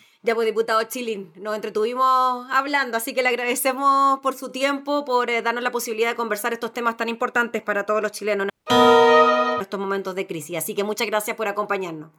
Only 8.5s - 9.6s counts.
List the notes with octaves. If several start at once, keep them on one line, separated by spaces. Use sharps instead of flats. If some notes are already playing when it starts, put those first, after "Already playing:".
B3 A#4 D#5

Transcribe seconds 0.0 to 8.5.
Ya pues, diputado Chilin, nos entretuvimos hablando, así que le agradecemos por su tiempo, por eh, darnos la posibilidad de conversar estos temas tan importantes para todos los chilenos en